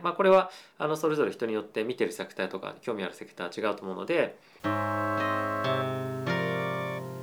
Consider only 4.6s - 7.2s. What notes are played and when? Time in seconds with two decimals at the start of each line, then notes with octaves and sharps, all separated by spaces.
4.64 G#2 C5 C#5 E5
5.17 C4 D#5
5.64 C3
6.26 F3 F4 A#4 D5 C#6 D6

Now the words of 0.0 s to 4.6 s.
まあこれはあのそれぞれ人によって見てるセクターとか興味あるセクター違うと思うので、